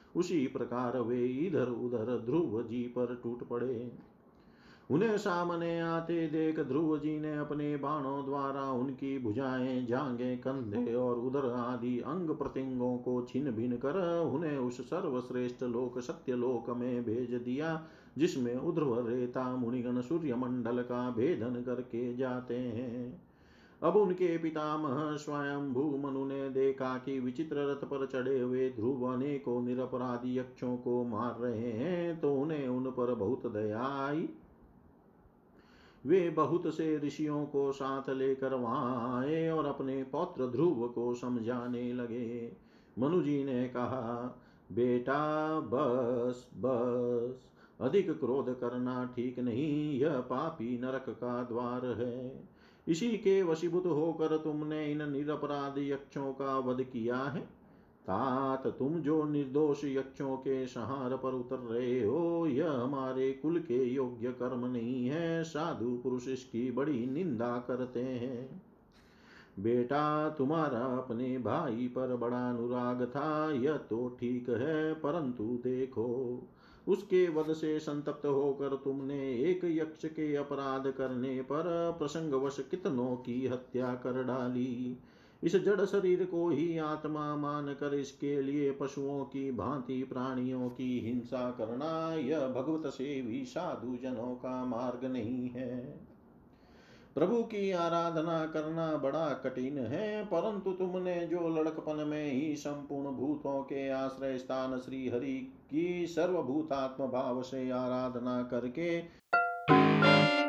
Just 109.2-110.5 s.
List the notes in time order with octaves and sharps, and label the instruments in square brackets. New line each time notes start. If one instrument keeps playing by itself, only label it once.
[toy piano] B4 F5
[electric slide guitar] D#3 G#3 [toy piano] C#4 F#4 A#4
[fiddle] D4 F5 [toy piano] B4 C#5 B5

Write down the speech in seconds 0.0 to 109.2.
उसी प्रकार वे इधर उधर ध्रुव जी पर टूट पड़े। उन्हें सामने आते देख ध्रुव जी ने अपने बाणों द्वारा उनकी भुजाएँ जांगे कंधे और उदर आदि अंग प्रत्यंगों को छिन भिन कर उन्हें उस सर्वश्रेष्ठ लोक, सत्य लोक में भेज दिया, जिसमें उध्रव, रेता, मुनिगण सूर्य मंडल का भेदन करके जाते हैं। अब उनके पितामह स्वयं भू मनु ने देखा कि विचित्र रथ पर चढ़े हुए ध्रुव अनेकों निरपराधी यक्षों को मार रहे हैं तो उन्हें उन पर बहुत दया आई। वे बहुत से ऋषियों को साथ लेकर वहाँ आए और अपने पौत्र ध्रुव को समझाने लगे। मनु जी ने कहा, बेटा, बस बस, अधिक क्रोध करना ठीक नहीं, यह पापी नरक का द्वार है। इसी के वशीभूत होकर तुमने इन निरपराध यक्षों का वध किया है। तात तुम जो निर्दोष यक्षों के संहार पर उतर रहे हो, यह हमारे कुल के योग्य कर्म नहीं है। साधु पुरुष इसकी बड़ी निंदा करते हैं। बेटा, तुम्हारा अपने भाई पर बड़ा अनुराग था, यह तो ठीक है, परंतु देखो, उसके वध से संतप्त होकर तुमने एक यक्ष के अपराध करने पर प्रसंगवश कितनों की हत्या कर डाली। इस जड़ शरीर को ही आत्मा मान कर इसके लिए पशुओं की, भांति प्राणियों की हिंसा करना, यह भगवत से भी साधु जनों का मार्ग नहीं है। प्रभु की आराधना करना बड़ा कठिन है, परंतु तुमने जो लड़कपन में ही संपूर्ण भूतों के आश्रय स्थान श्री हरि की सर्वभूतात्म भाव से आराधना करके